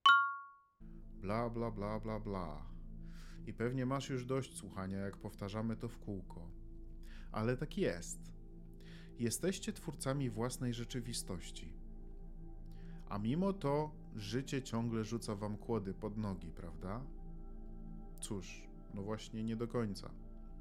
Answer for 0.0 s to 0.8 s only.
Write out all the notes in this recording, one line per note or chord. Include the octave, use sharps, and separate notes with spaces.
C#6 F6